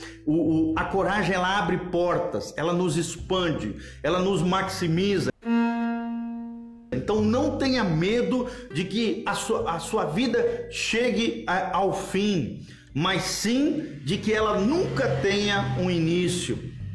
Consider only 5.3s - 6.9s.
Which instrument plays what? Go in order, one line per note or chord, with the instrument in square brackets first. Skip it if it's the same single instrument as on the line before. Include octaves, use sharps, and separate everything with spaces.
[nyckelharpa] A#3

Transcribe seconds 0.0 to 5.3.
O, o, a coragem ela abre portas, ela nos expande, ela nos maximiza.